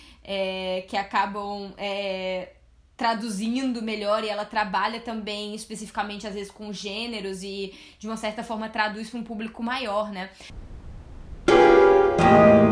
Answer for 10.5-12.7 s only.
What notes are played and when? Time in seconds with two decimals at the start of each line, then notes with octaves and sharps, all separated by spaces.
11.48 A#3 C#4 F4 G4 G#4 B4
12.19 E2 A2 G#3 A#3 G4 D#5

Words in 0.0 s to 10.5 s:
é, que acabam é, traduzindo melhor e ela trabalha também especificamente às vezes com gêneros e de uma certa forma traduz para um público maior, né?